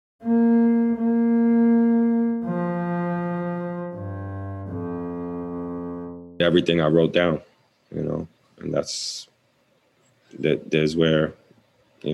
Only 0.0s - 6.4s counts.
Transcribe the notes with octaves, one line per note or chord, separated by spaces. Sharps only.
A#3
A#3
F3
G2
F2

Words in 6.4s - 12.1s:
everything I wrote down. You know, and that's that. There's where you